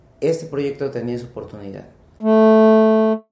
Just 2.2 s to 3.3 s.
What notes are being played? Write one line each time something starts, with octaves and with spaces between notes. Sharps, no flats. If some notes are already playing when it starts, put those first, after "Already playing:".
A3